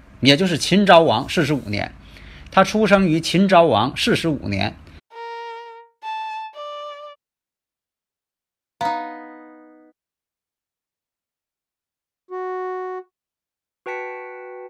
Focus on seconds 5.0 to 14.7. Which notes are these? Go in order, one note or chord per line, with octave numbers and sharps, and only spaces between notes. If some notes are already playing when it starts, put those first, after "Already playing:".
A#4
A5
D5
B3 D#4 F5 A#5
F#4
F#4 B4 G5 A5 B6 C#7